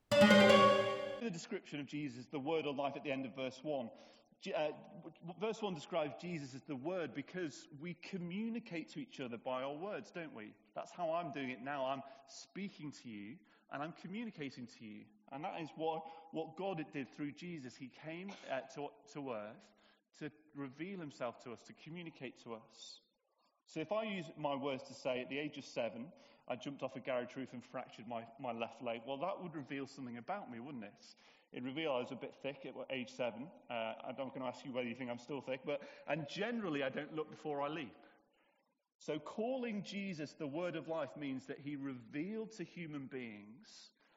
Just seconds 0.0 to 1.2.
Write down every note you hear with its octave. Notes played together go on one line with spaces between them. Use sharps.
D4
G#3
C5
G4
C#5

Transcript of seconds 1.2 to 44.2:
other description of Jesus the word of life at the end of verse 1. Uh, verse 1 describes Jesus as the Word because we communicate to each other by our words, don't we? That's how I'm doing it now. I'm speaking to you and I'm communicating to you. And that is what, what God did through Jesus. He came uh, to, to earth to reveal himself to us, to communicate to us. So if I use my words to say, at the age of seven, I jumped off a garage roof and fractured my, my left leg, well, that would reveal something about me, wouldn't it? It revealed I was a bit thick at age seven. Uh, I'm not going to ask you whether you think I'm still thick, but and generally I don't look before I leap. So calling Jesus the word of life means that he revealed to human beings